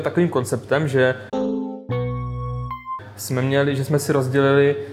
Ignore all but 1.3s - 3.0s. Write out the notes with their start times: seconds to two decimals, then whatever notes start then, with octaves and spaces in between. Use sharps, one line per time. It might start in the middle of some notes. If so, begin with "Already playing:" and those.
1.33 G#3 C4 A4
1.89 B1 B2 B3 C#6
2.71 C6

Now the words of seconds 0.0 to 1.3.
takovým konceptem, že